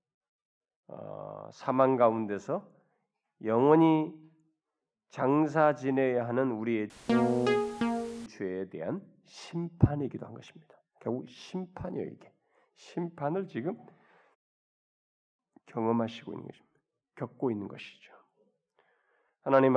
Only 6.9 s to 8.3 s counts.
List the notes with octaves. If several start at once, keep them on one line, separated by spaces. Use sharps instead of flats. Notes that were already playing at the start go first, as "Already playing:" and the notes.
B2 A#3
G#4
A#3